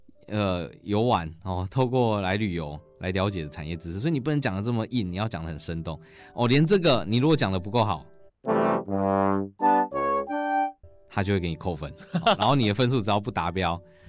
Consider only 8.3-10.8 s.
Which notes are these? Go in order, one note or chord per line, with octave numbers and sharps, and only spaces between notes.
F#2 C3 E3 G3 A3
G2
G3 B3 D4 A5
C#2 C#5
D4 G5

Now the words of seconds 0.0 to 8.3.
呃游玩哦，透过来旅游来了解产业知识，所以你不能讲的这么硬，你要讲的很生动哦。连这个你如果讲的不够好，